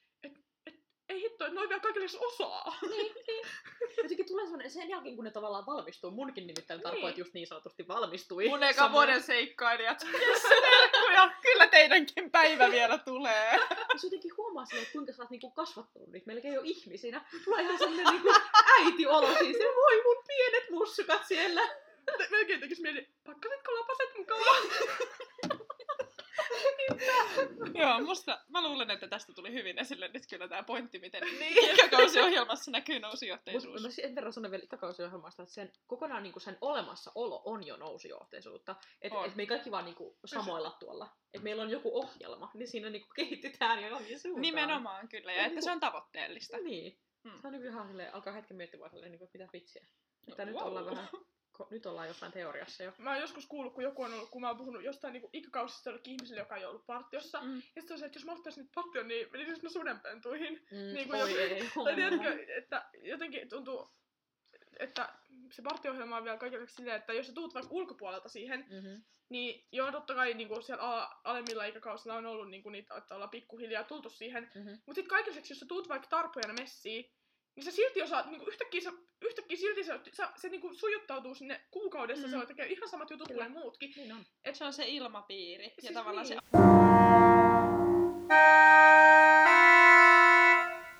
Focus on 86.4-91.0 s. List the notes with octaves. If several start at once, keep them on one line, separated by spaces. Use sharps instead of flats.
B1 G2 A#3 F4 F5
D#4 D#5 G5
F4 E5 F#5 B5 F6